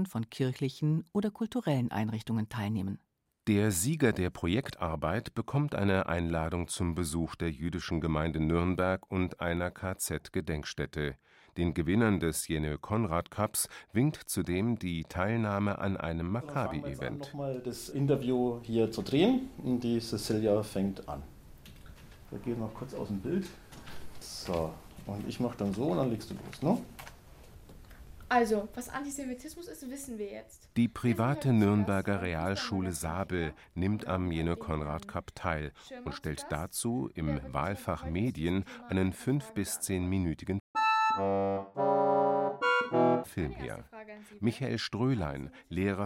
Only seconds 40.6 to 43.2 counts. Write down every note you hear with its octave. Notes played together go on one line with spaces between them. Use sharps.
A5 E6
G2
C#3 G3
B4 C#6 F6
B2 E3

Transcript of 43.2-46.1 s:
Film her. Michael Strölein, Lehrer